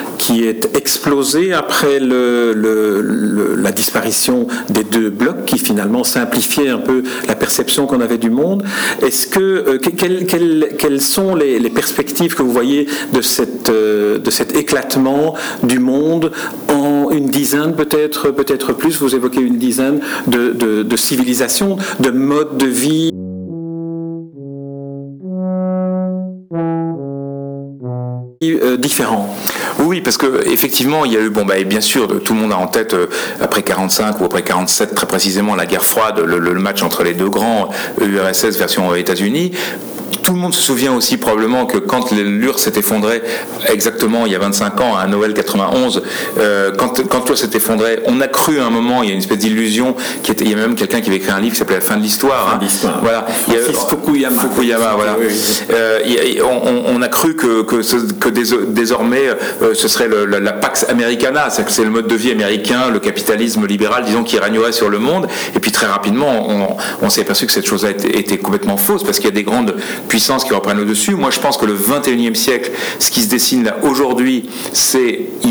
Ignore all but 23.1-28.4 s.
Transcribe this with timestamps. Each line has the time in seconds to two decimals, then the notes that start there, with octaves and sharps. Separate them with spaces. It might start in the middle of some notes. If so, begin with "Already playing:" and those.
Already playing: F#2
23.47 E3
24.34 C#3
25.21 F#3
26.51 E3
26.95 C#3
27.81 B2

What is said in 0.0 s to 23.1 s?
qui est explosé après la disparition des deux blocs, qui finalement simplifiait un peu la perception qu'on avait du monde. Est-ce que euh, quelles, sont les, perspectives que vous voyez euh, de cet éclatement du monde en une dizaine peut-être, peut-être plus? Vous évoquez une dizaine de civilisations, de modes de vie